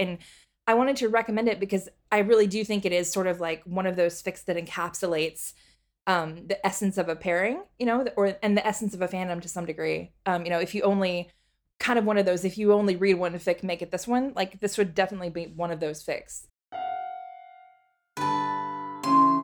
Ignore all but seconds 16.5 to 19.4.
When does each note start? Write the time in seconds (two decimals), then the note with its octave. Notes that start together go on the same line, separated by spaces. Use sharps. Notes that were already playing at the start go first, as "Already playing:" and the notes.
16.72 F5 F#5
18.17 G2 D3 B4 A5
19.03 C#3 E3 C#4 C6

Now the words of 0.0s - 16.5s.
And I wanted to recommend it because I really do think it is sort of like one of those fics that encapsulates um the essence of a pairing you know or and the essence of a fandom to some degree. Um you know if you only kind of one of those if you only read one fic make it this one like this would definitely be one of those fics.